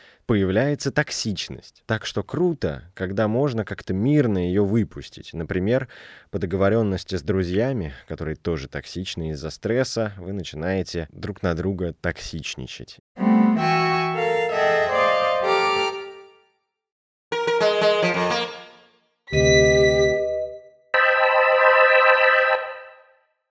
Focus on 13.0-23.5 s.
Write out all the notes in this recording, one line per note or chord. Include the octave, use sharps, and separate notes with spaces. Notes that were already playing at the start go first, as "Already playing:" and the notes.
G3 A3 B3 C4
E3 F#4 E5 G5 G#5 C#6
A4 A#4 F5
G#4 A4 D#5 E5 F#5 G5
C5 D5 D#5 F5
G4 A4 A#5 D6 F6
A#4
A#4
G#3
G#3
F3
F2
A#3
D2 C3 G4 B4 D#5 B6
C5 D#5 G5 A5 B5 E6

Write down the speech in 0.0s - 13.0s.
Появляется токсичность. Так что круто, когда можно как-то мирно ее выпустить. Например, по договоренности с друзьями, которые тоже токсичны из-за стресса, вы начинаете друг на друга токсичничать.